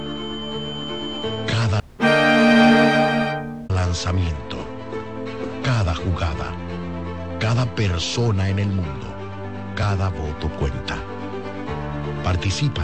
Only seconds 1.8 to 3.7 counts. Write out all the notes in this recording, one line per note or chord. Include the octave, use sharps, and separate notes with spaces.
D3 A#3 D#5 G5